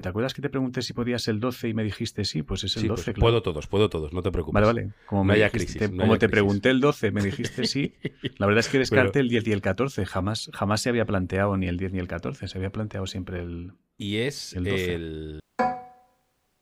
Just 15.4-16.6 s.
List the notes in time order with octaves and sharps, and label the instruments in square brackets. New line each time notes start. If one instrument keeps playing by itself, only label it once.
[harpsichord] B3